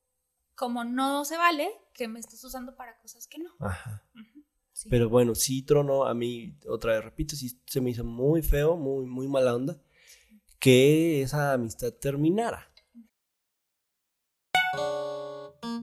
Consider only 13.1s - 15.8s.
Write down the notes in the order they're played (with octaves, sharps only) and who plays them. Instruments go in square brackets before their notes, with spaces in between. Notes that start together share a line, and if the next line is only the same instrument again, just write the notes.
[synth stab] F#5 [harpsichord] A5
[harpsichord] C#3 D4
A#3